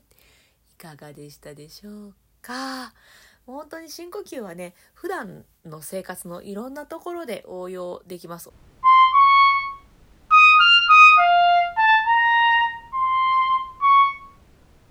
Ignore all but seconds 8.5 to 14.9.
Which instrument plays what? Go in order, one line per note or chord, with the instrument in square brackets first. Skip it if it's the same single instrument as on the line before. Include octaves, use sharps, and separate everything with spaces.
[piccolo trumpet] C6
C#6
D#6
F6
D#6
F5
A5
A#5
C6
C#6